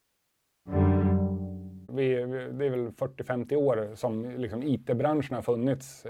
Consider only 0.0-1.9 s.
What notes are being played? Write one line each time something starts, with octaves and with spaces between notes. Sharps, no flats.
F#2 D3 G3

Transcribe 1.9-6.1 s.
Vi, vi det är väl 40-50 år som liksom IT-branschen har funnits.